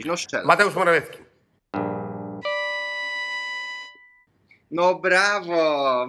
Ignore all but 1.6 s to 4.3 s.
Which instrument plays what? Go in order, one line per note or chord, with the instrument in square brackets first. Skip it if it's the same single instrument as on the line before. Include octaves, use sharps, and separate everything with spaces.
[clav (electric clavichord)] A#1 G2
[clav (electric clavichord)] D5 [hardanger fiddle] B5